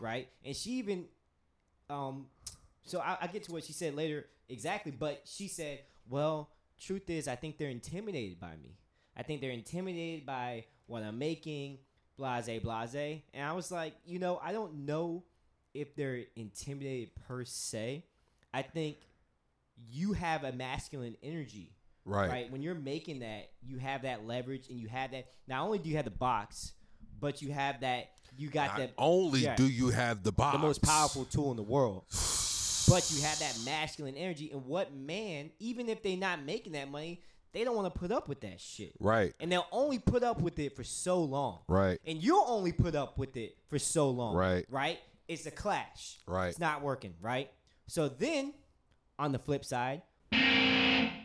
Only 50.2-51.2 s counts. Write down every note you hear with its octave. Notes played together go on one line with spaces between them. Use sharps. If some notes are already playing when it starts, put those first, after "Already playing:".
A#3 C4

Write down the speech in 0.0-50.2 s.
right? And she even, um, so I, I get to what she said later exactly, but she said, well, truth is, I think they're intimidated by me. I think they're intimidated by what I'm making, blase, blase. And I was like, you know, I don't know if they're intimidated per se. I think you have a masculine energy. Right. When you're making that, you have that leverage and you have that. Not only do you have the box, but you have that. You got Not that. only yeah, do you have the box, the most powerful tool in the world. But you have that masculine energy, and what man, even if they're not making that money, they don't want to put up with that shit. Right. And they'll only put up with it for so long. Right. And you'll only put up with it for so long. Right. Right? It's a clash. Right. It's not working, right? So then, on the flip side,